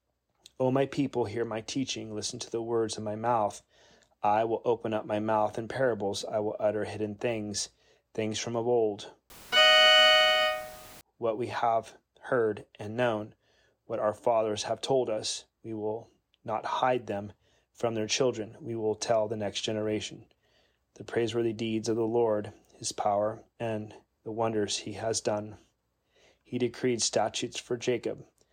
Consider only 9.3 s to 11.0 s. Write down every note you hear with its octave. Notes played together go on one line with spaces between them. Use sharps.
D#5 F#5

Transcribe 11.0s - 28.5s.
what we have heard and known, what our fathers have told us. We will not hide them from their children, we will tell the next generation. The praiseworthy deeds of the Lord, his power, and the wonders he has done. He decreed statutes for Jacob